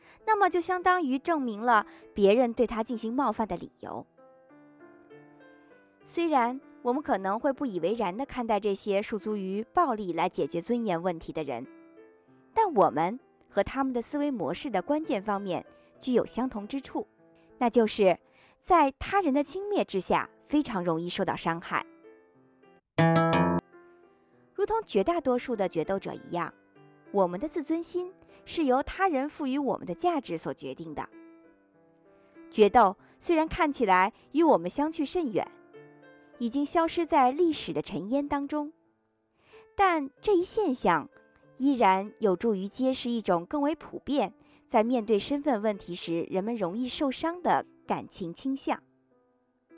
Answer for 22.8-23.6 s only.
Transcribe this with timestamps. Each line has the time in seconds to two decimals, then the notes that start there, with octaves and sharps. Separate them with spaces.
22.98 E3
23.16 E4
23.33 F2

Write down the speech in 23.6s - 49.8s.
如同绝大多数的决斗者一样，我们的自尊心是由他人赋予我们的价值所决定的。决斗虽然看起来与我们相去甚远。已经消失在历史的尘烟当中，但这一现象依然有助于揭示一种更为普遍，在面对身份问题时人们容易受伤的感情倾向。